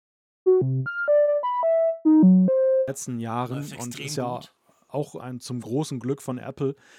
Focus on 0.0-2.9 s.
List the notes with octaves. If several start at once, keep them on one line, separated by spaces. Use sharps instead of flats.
F#4
C3
F6
D5
D5
B5
E5
D#4
F#3
C5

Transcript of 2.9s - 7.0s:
letzten Jahren und ist ja gut auch ein, zum großen Glück von Apple.